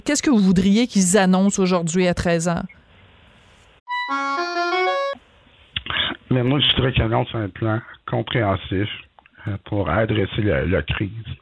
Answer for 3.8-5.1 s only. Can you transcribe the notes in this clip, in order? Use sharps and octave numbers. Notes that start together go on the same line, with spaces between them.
B5
C#4
F4
F4
F#4
C#5